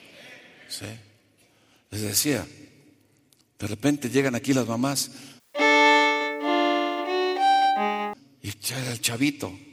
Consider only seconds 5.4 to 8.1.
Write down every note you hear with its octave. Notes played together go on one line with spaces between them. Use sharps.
D4 A4
D4 F4
F#4
G5
G#3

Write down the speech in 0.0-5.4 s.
¿Sí? Les decía, de repente llegan aquí las mamás